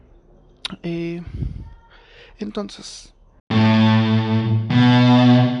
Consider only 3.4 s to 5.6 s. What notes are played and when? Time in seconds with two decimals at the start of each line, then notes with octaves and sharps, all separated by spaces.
3.51 A2
4.71 B2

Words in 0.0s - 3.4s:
Eh, entonces,